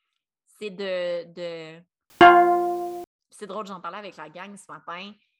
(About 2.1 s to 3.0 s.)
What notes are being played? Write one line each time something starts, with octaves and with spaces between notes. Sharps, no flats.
F4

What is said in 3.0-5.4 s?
C'est drôle, j'en parlais avec la gang ce matin.